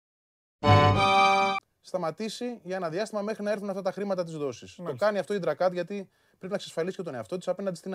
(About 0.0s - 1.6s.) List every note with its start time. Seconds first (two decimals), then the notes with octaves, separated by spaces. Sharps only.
0.64 G#1 G2 D3 F#5
0.96 G3 G5 D6 D#6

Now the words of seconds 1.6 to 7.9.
σταματήσει για ένα διάστημα μέχρι να έρθουν αυτά τα χρήματα της δόσης. Το κάνει αυτό η Ιντρακάτ γιατί πρέπει να εξασφαλίσει και τον εαυτό της απέναντι στην